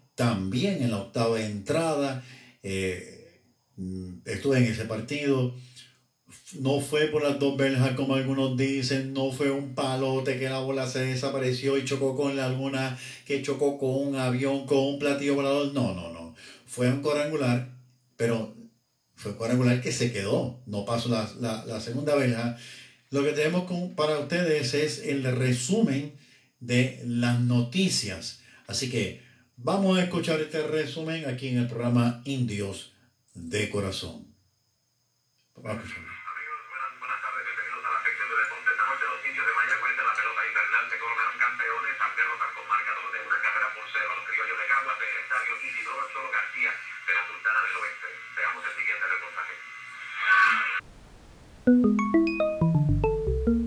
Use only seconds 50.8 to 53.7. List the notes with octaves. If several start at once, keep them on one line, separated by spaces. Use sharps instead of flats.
B3
G#3
C#6
E4
D#7
D#5
E3
D3
G1
A4
C2
A#3